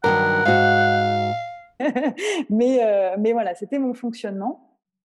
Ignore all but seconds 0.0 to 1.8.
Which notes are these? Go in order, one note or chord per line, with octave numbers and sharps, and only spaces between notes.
G2 D#3 F#3 A#4 F#5
G#2 F#4 F5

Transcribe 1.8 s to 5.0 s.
Mais euh, mais voilà c'était mon fonctionnement